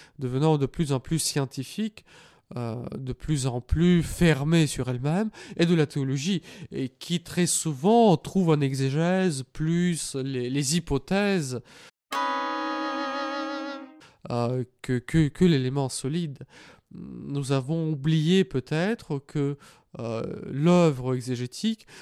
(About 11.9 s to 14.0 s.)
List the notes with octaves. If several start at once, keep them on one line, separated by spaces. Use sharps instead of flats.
C4 C#4 D#4 B4 C#5 D#5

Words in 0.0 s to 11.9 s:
devenant de plus en plus scientifique euh, de plus en plus fermée sur elle-même et de la théologie et qui très souvent trouve en exégèse plus les, hypothèses